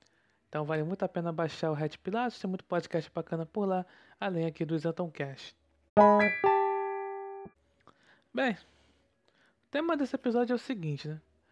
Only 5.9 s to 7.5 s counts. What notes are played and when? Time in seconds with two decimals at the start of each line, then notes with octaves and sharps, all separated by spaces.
5.97 G#3 D#5 G#5 B5
6.19 G#6 B6 D7
6.44 G4 A5